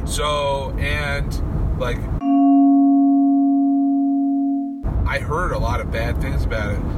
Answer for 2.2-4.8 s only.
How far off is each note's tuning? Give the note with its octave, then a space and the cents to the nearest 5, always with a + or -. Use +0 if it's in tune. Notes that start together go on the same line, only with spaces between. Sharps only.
A#3 +35 C#4 +0 F5 +0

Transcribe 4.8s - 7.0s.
I heard a lot of bad things about it.